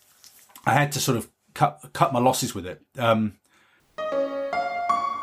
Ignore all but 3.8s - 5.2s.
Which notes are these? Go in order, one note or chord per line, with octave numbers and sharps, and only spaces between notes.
D#5
C#4
F5
C#6